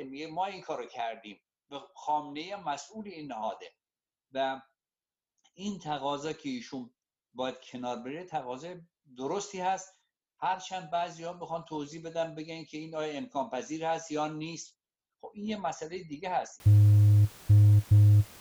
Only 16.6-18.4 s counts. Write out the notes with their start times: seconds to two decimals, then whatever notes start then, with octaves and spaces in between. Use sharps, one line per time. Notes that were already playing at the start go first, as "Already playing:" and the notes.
16.66 G#2
17.49 G#2
17.91 G#2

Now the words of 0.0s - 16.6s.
میگه ما این کارو کردیم. به خامنه مسئول این نهاده. و این تقاضا که ایشون باید کنار بره تقاضا درستی هست. هرچند بعضی ها بخوان توضیح بدن بگن که این آیا امکان پذیر هست یا نیست. خب این یه مسئله دیگه هست.